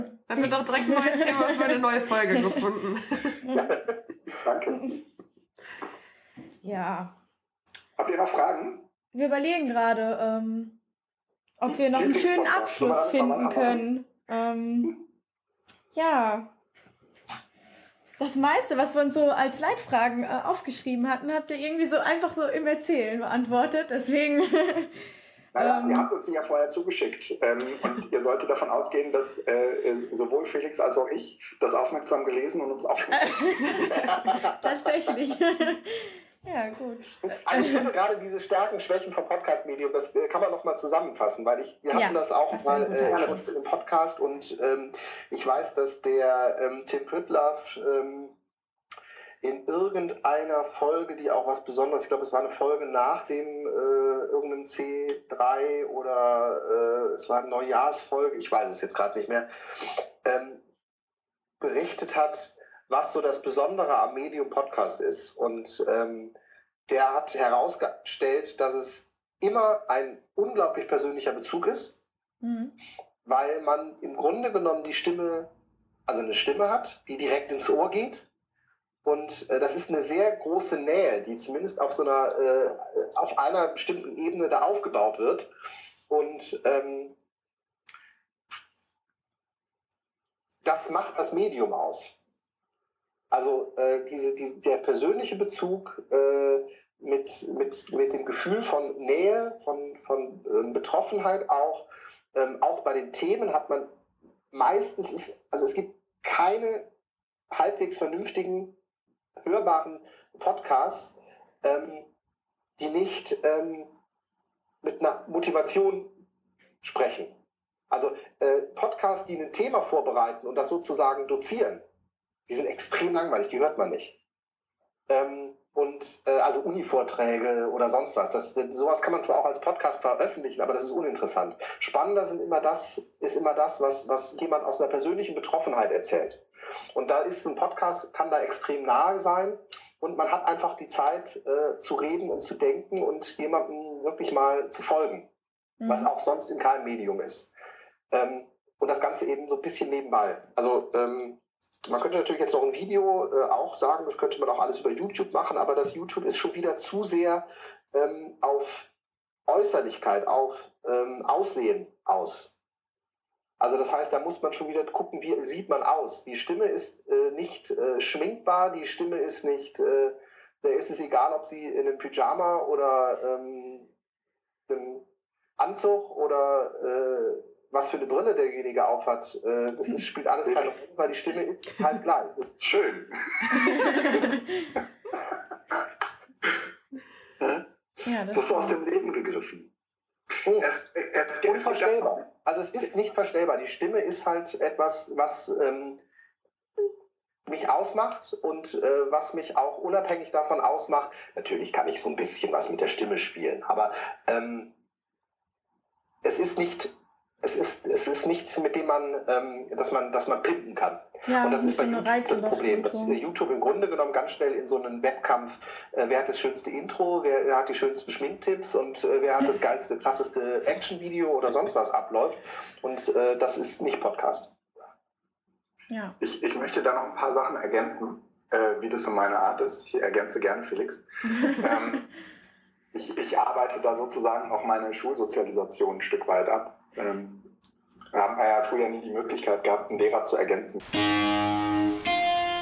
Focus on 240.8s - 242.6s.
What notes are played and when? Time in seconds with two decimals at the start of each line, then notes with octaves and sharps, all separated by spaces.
240.94 D#4 G#4
242.07 F4